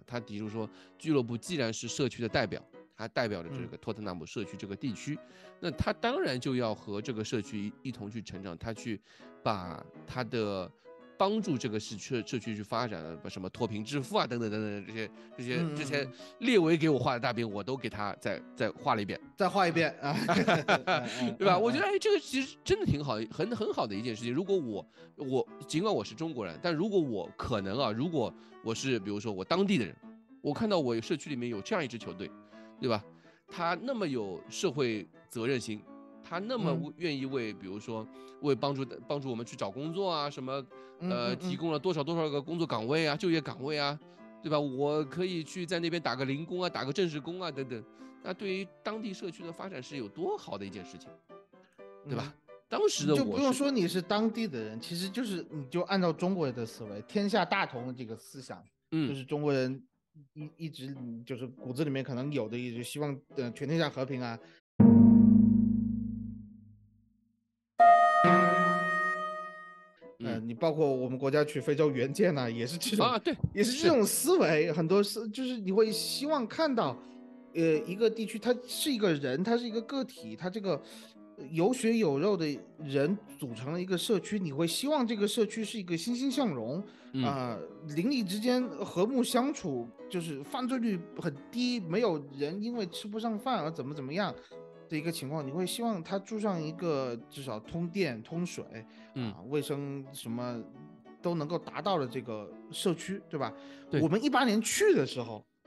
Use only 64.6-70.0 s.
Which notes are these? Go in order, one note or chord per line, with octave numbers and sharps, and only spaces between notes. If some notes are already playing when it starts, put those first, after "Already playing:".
G#1 G#2 G#3 A#3
D#5 F5
F3 F#3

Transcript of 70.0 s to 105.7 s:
嗯，你包括我们国家去非洲援建呢，也是这种啊，对，也是这种思维。很多是就是你会希望看到，呃，一个地区它是一个人，它是一个个体，它这个有血有肉的人组成了一个社区，你会希望这个社区是一个欣欣向荣啊，邻里之间和睦相处，就是犯罪率很低，没有人因为吃不上饭而怎么怎么样。的一个情况，你会希望他住上一个至少通电、通水，啊，卫生什么都能够达到的这个社区，对吧？我们一八年去的时候，